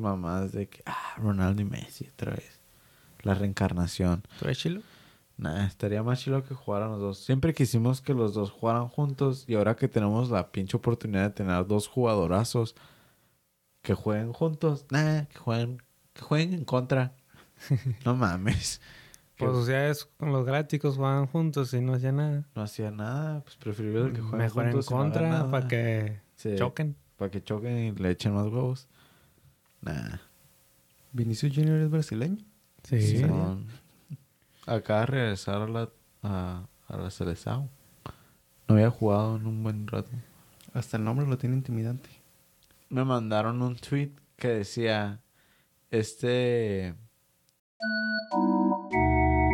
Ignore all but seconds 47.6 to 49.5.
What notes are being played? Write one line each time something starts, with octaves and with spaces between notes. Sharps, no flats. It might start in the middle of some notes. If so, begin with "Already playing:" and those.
A3 F#6
G3 B3 D#4 E4
D2 B2 D#4 E5 F#5